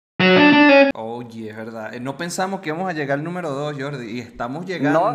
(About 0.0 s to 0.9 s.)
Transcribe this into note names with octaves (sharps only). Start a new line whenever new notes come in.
F#3
D4
D4
C#4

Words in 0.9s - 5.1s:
Oye, es verdad. Eh, No pensamos que íbamos a llegar al número 2, Jordi, y estamos llegando.